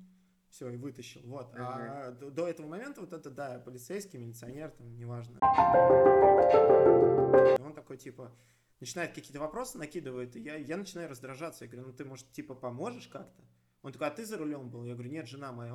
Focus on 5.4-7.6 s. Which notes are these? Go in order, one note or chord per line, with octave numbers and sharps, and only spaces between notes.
G5 C6
F5 A5
C5 F5
G4 C5
G4
D5 G5
C5 F5
A4 D5
G4 C5
F4 A4
G4
G4
G4 C5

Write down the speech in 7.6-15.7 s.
И он такой, типа, начинает какие-то вопросы, накидывает, и я, я начинаю раздражаться. Я говорю, ну ты, может, типа, поможешь как-то? Он такой, а ты за рулем был? Я говорю, нет, жена моя.